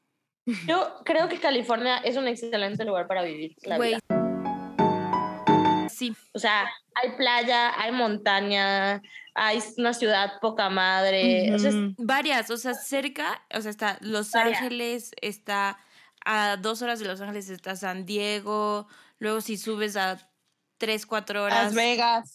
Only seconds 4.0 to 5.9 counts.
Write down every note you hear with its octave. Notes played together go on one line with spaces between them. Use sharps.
D#2 C#3 F#3 E5
G#5
G#2 D#3 F#3 A5
B5
G#2 D#3 F#3 A5
A5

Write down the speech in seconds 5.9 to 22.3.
sí. O sea, hay playa, hay montaña, hay una ciudad poca madre. O sea, es-. Varias, o sea, cerca, o sea, está Los Varias. Ángeles, está a dos horas de Los Ángeles, está San Diego. Luego, si subes a tres, cuatro horas, Las Vegas.